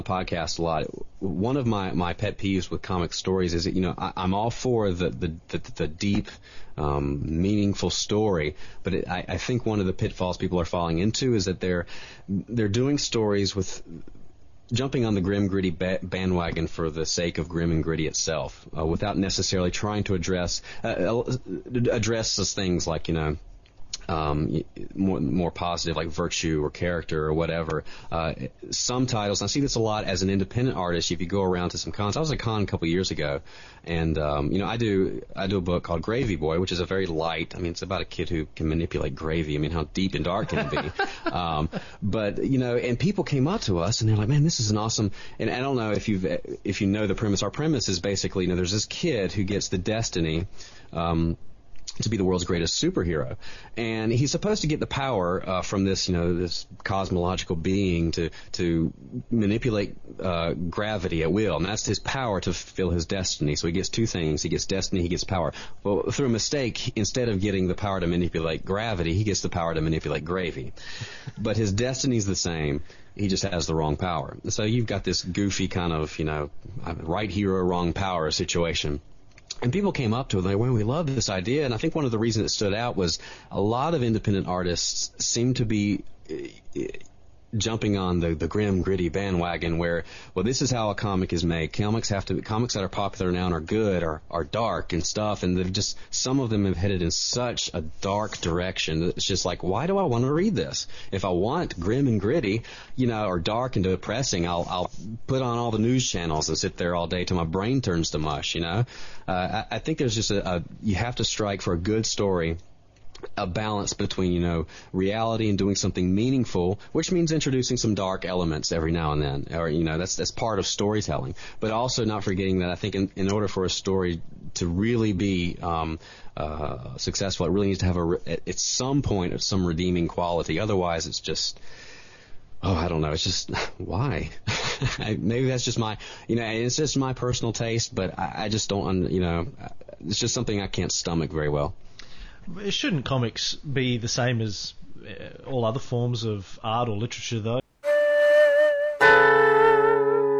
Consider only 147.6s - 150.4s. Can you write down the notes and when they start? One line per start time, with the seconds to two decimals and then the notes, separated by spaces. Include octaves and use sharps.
147.85 D5
149.01 C#3 A4 B4 A5